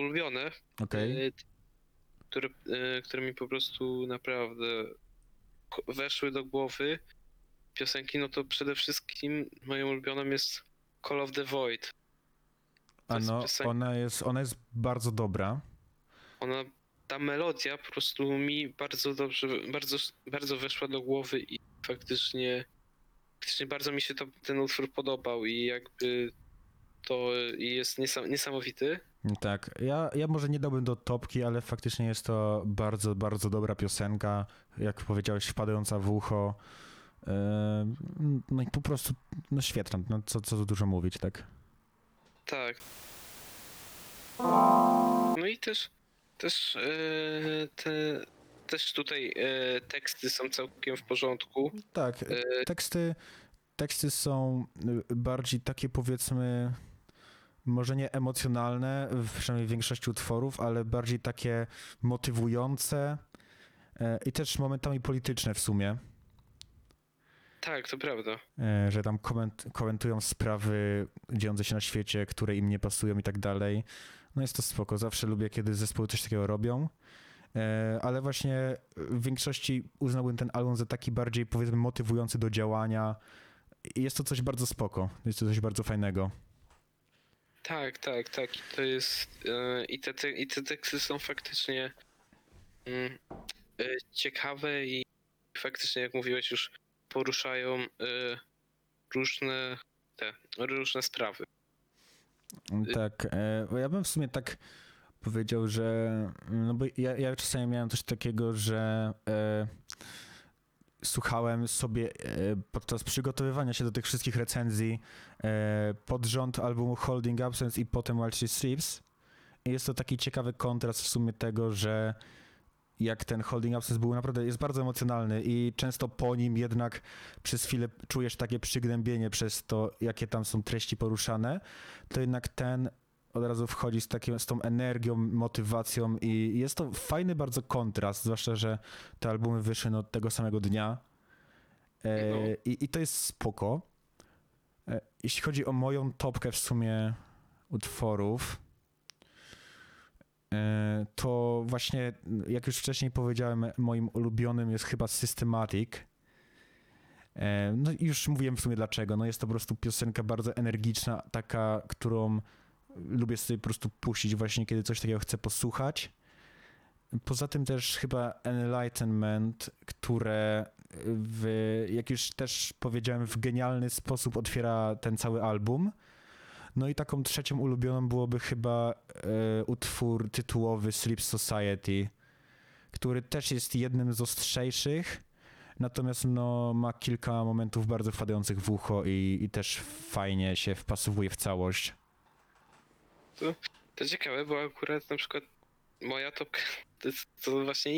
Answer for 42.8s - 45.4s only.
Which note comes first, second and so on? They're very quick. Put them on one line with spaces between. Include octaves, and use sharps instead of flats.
B3 F3 A3 G3